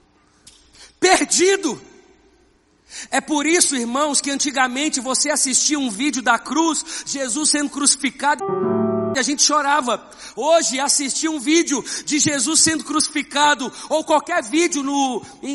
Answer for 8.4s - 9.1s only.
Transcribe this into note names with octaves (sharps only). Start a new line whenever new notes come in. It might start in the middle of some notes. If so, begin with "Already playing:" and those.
Already playing: G4
F#3
A2